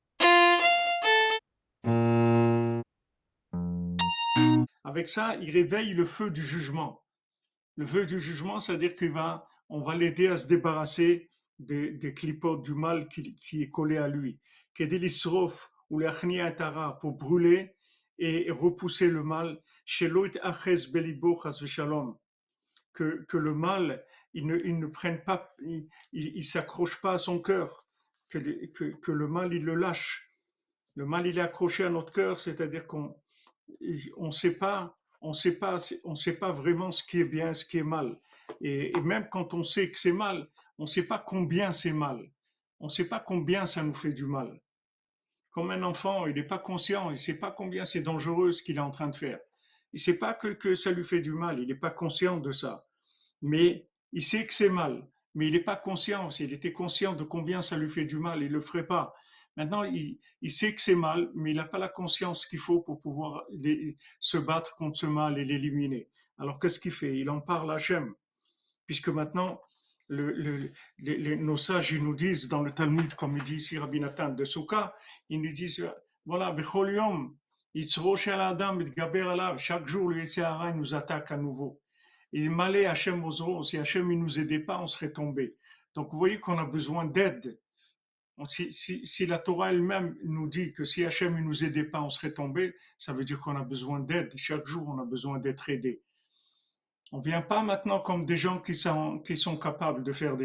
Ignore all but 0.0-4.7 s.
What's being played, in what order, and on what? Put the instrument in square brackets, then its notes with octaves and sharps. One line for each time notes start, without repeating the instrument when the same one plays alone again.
[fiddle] F4
F5
A4
[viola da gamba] A#2
[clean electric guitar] F2
[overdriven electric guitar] A#5
[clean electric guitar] B2 [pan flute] D#4